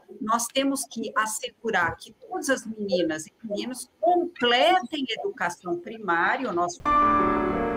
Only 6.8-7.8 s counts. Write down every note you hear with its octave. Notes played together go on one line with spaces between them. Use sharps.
D4 D6
A2
F#3
F#3
A#3